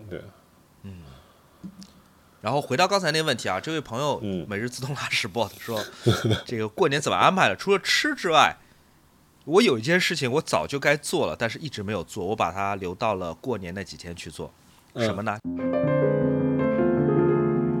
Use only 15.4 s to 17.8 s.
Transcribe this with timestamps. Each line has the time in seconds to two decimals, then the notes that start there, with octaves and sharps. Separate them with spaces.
15.44 F2
15.59 F2 C5
15.73 D5
15.83 D3 C5
16.02 G#3 B4
16.21 F2
16.40 F2
16.59 A3 C5
16.78 E2 F4
16.97 D3 A4
17.08 G#4
17.16 F3 F4
17.28 G#4
17.35 A3
17.54 E2